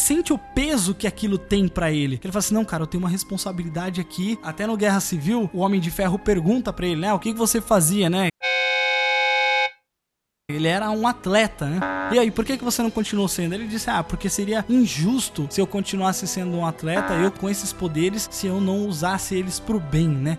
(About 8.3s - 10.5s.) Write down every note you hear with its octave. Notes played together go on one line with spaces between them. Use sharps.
C5 F#5 G#5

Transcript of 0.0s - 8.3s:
sente o peso que aquilo tem para ele. Ele fala assim: não, cara, eu tenho uma responsabilidade aqui. Até no Guerra Civil, o Homem de Ferro pergunta para ele, né? O que, que você fazia, né?